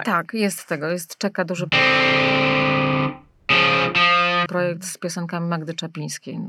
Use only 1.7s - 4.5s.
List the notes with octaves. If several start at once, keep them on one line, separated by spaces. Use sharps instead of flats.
D3 C4
C#3 F3
F3